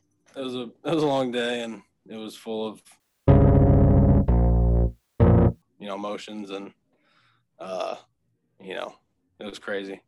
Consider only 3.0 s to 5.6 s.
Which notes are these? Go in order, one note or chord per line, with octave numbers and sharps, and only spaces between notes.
E1 C2 G2 C#3
A#1
A1 F2 A#2